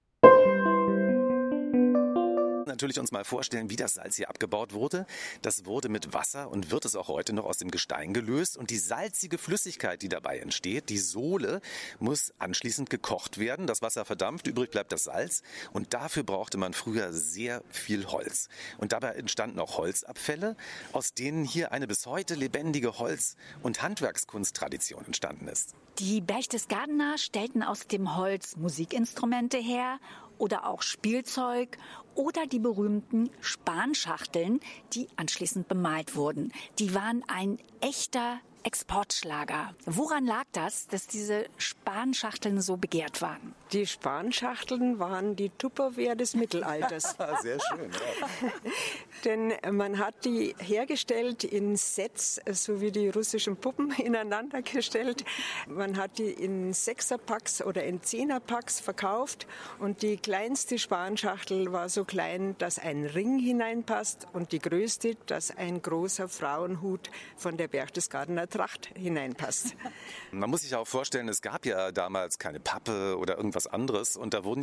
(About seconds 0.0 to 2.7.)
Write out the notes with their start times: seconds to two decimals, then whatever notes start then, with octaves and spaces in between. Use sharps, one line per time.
0.23 B4 C5
0.45 G3
0.66 E4
0.88 G3
1.09 B3
1.30 B3
1.52 D4
1.74 B3
1.95 D5
2.16 F4
2.37 D5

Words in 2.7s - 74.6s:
natürlich uns mal vorstellen, wie das Salz hier abgebaut wurde. Das wurde mit Wasser und wird es auch heute noch aus dem Gestein gelöst und die salzige Flüssigkeit, die dabei entsteht, die Sohle, muss anschließend gekocht werden. Das Wasser verdampft, übrig bleibt das Salz und dafür brauchte man früher sehr viel Holz. Und dabei entstanden auch Holzabfälle, aus denen hier eine bis heute lebendige Holz- und Handwerkskunsttradition entstanden ist. Die Berchtesgadener stellten aus dem Holz Musikinstrumente her oder auch Spielzeug oder die berühmten Spanschachteln, die anschließend bemalt wurden. Die waren ein echter Exportschlager. Woran lag das, dass diese Spanschachteln so begehrt waren? Die Spanschachteln waren die Tupperware des Mittelalters. Sehr schön. Ja. Denn man hat die hergestellt in Sets, so wie die russischen Puppen ineinander gestellt. Man hat die in Sechserpacks oder in Zehnerpacks verkauft und die kleinste Spanschachtel war so klein, dass ein Ring hineinpasst und die größte, dass ein großer Frauenhut von der Berchtesgadener Tracht hineinpasst. Man muss sich auch vorstellen, es gab ja damals keine Pappe oder irgendwas anderes und da wurden